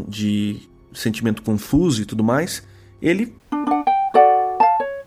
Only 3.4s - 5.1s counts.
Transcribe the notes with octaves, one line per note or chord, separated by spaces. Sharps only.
D4
D4 F#5
G5
F#4 A4 D5 F#5
F5 A5
C#5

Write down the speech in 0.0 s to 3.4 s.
de sentimento confuso e tudo mais, ele